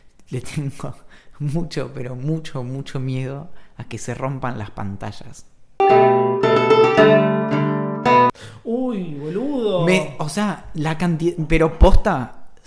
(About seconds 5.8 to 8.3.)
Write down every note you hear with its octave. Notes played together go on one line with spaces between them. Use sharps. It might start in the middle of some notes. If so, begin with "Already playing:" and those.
Already playing: G4
B2 A3
B2 A3 A4
A4
A4
G4
D3 G3 A3
D3 G3
B2 A3 B3